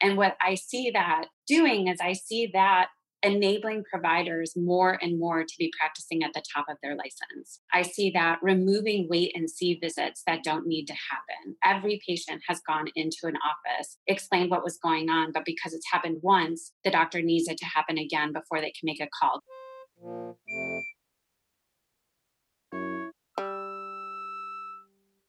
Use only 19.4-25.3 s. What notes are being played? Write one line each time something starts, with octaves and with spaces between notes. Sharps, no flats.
C5
A#2 F3
F2 C3 A3 D7
F#2 E4 C#5
G3 E6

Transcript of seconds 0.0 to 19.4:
And what I see that doing is I see that enabling providers more and more to be practicing at the top of their license. I see that removing wait and see visits that don't need to happen. Every patient has gone into an office, explained what was going on, but because it's happened once, the doctor needs it to happen again before they can make a call